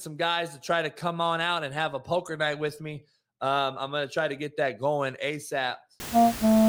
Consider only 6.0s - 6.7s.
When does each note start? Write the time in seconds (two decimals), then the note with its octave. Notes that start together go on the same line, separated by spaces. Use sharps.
6.13 A#3
6.41 A3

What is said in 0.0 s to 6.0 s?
some guys to try to come on out and have a poker night with me. Um, I'm gonna try to get that going ASAP.